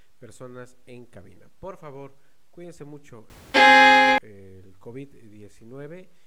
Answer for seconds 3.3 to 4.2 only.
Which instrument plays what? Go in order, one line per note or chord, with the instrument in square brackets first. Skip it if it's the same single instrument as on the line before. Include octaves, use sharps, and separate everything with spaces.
[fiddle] C4 G#4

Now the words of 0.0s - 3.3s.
personas en cabina. Por favor, cuídense mucho.